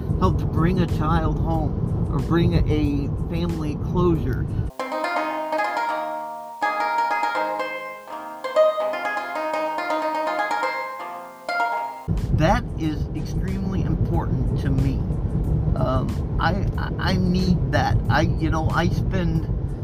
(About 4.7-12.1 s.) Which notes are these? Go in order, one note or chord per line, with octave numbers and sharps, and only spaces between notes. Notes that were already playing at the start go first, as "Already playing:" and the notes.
Already playing: C3
C4
D#4
F4
C3 D#3 G#3 D#4
D#4
G#4
F4
A#4
D#3 A#3
D#3 A#3 G#4
A#4
A#4
G#4
A#4
D#3 G#3 C5
C5
C3 D#3 A#3
C5
D#5
C3 G#3
F4
G#4
F4
D#4
D#3 G#3 D#4
F4
D#4
D#4
D#4
D#3 G#3 F4
G#4
A#4
C5
C3 F3 A#3
F5
A#4
G#3
C3